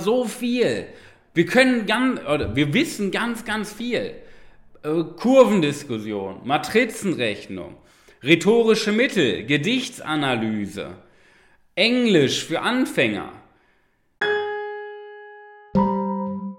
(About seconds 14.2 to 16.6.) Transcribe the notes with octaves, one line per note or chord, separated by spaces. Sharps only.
G#4 G#6
G3 C5 A#5 B5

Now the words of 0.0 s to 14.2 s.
so viel. Wir können ganz, oder wir wissen ganz, ganz viel. Äh, Kurvendiskussion, Matrizenrechnung, rhetorische Mittel, Gedichtsanalyse, Englisch für Anfänger,